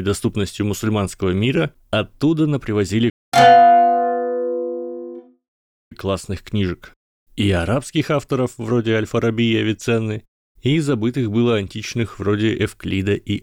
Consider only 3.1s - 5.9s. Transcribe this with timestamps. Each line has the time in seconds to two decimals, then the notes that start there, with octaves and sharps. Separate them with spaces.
3.33 B3 F4 F5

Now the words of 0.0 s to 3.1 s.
доступностью мусульманского мира, оттуда напривозили